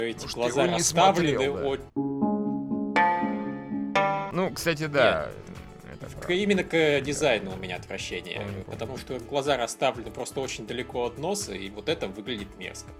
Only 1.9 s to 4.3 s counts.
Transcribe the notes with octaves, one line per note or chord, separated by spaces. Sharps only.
C#3
G#3 C#4
C#3
G#3 C#4
C#3 F3
G#3 C#4
C#3
G#3 C#4
D#3 G3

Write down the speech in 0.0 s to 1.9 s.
эти Может, глаза расставлены. Смотрел, да? от...